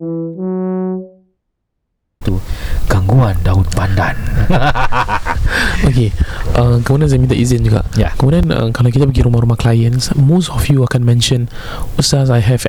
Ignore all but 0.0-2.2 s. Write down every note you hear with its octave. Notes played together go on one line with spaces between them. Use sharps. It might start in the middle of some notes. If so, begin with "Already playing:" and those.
Already playing: E3
F#3